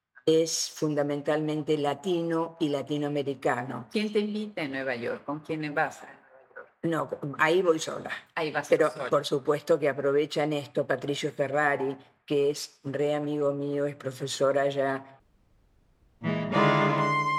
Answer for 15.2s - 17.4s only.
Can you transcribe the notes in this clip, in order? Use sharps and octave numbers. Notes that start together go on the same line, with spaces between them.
A#2 E3 G#3
D3 D#3 G#3 D4 E4 F4
C6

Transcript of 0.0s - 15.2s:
es fundamentalmente latino y latinoamericano. ¿Quién te invita en Nueva York? ¿Con quién vas? No, ahí voy sola. Ahí vas Pero sola. por supuesto que aprovechan esto Patricio Ferrari, que es re amigo mío, es profesor allá,